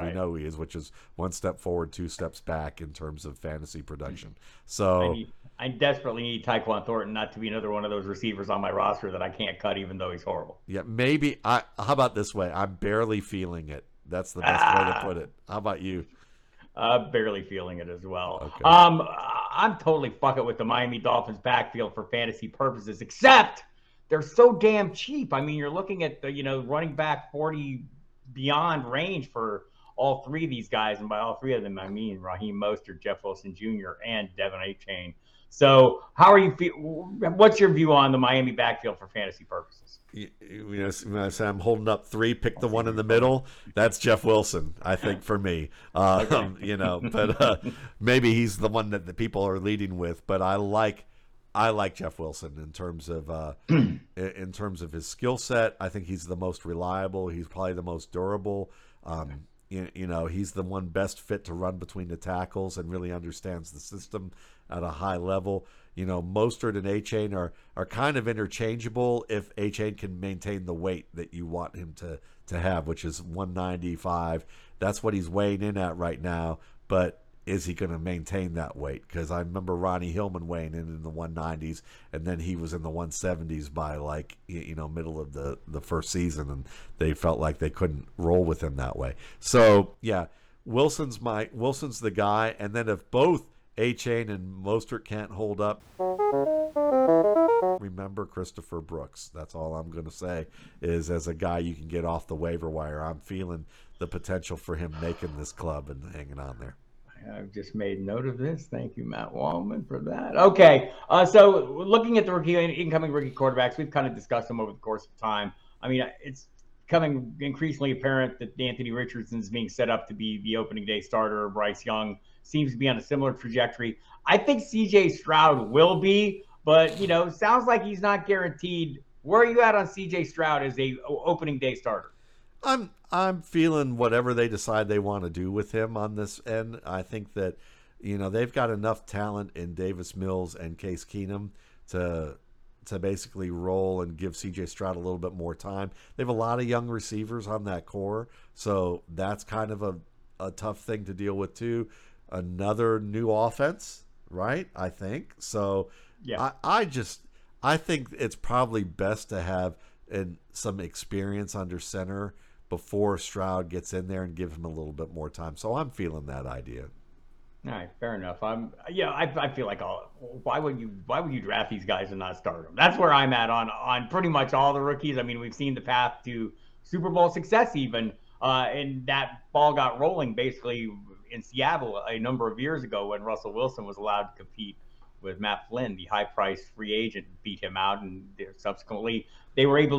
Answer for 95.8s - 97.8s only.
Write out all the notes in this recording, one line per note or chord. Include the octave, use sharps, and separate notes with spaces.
F#3
G#4
C#3
D#4
D4
C4
E3
G#3
E4
A#4
F#3